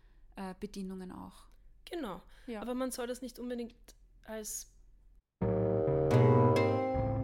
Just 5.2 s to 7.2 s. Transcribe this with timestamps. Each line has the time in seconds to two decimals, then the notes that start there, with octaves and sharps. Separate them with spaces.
5.42 A#1 D#2 A2 F#3
5.87 D#1 C#3
6.11 G#2 B2 G#3 A#3
6.56 C4
6.94 G1 C#2 A2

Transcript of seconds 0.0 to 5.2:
äh, Bedienungen auch. Genau. Ja. Aber man soll das nicht unbedingt als,